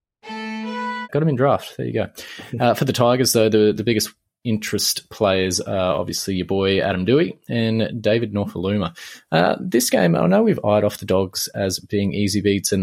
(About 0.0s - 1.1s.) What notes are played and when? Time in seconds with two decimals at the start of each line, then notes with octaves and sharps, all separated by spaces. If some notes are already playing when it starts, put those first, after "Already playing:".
0.24 A3 A4
0.63 B4